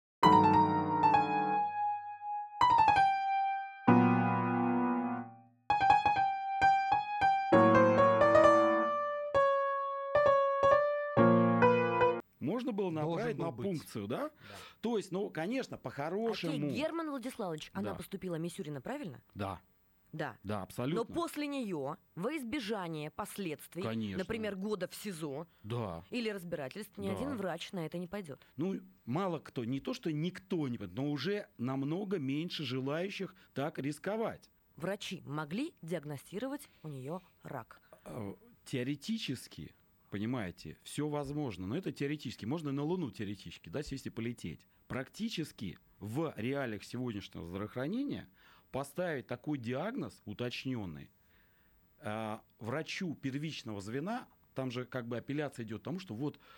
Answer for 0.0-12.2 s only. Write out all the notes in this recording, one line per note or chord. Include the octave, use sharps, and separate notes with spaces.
G2 D#3 F#3 A3 B5
A#5
A5
A#5
A5
G#5
B5
A#5
A5
G#5
G5
A#2 F#3 B3
G#5
G5
G#5
G#5
G5
G5
G#5
G5
A2 F#3 A#3 C#5
C5
C#5
D5
D#5
D5
C#5
D5
C#5
C#5
D5
A#2 F3 A#3 C#5
B4
B4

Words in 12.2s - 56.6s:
можно было направить на быть. пункцию, да? То есть, ну, конечно, Окей, по-хорошему. Герман Владиславович, она Да. поступила Мисюрина, правильно? Да, Да. да, Но абсолютно. после нее, во избежание последствий, Конечно. например, года в СИЗО Да. или разбирательств, ни Да. один врач на это не пойдет. Ну, мало кто, не то, что никто не пойдет, но уже намного меньше желающих так рисковать. Врачи могли диагностировать у нее рак. Э, Теоретически, понимаете, все возможно, но это теоретически. Можно на Луну теоретически, да, сесть и полететь. Практически в реалиях сегодняшнего здравоохранения поставить такой диагноз уточненный э, врачу первичного звена, там же как бы апелляция идет к тому, что вот